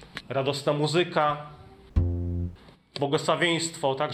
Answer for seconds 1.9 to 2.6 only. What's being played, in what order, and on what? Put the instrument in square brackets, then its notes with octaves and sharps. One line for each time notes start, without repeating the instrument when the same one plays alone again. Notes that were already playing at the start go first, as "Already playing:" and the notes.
[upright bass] F2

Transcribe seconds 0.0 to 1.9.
radosna muzyka,